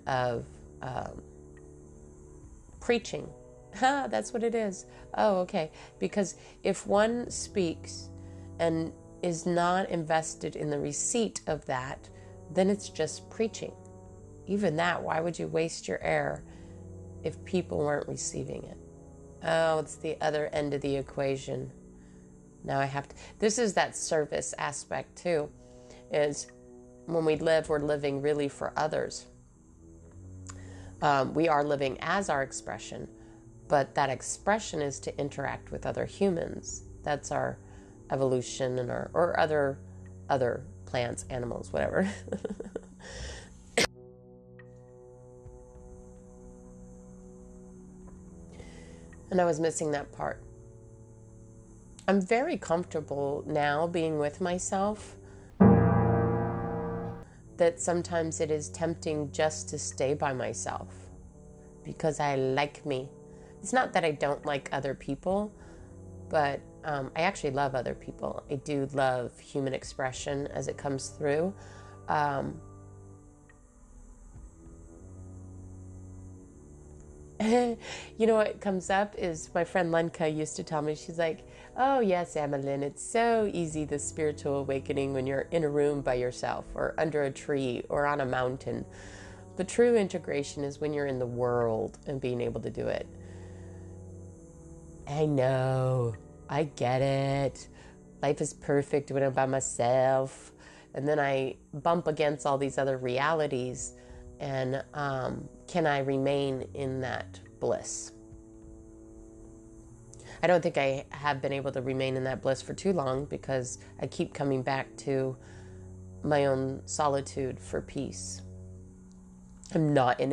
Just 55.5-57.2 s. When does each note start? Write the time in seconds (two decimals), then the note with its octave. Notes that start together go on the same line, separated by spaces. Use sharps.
55.60 A1 F2 A#2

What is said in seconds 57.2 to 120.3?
that sometimes it is tempting just to stay by myself because I like me. It's not that I don't like other people, but um, I actually love other people. I do love human expression as it comes through. Um, you know what comes up is my friend Lenka used to tell me, she's like, Oh, yes, Emmeline, it's so easy, the spiritual awakening, when you're in a room by yourself or under a tree or on a mountain. The true integration is when you're in the world and being able to do it. I know, I get it. Life is perfect when I'm by myself. And then I bump against all these other realities. And um, can I remain in that bliss? I don't think I have been able to remain in that bliss for too long because I keep coming back to my own solitude for peace. I'm not an